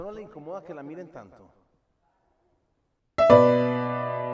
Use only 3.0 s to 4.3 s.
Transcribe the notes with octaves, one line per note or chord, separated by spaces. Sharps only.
E5
B2 B4 D5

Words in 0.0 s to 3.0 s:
no le incomoda que la miren tanto?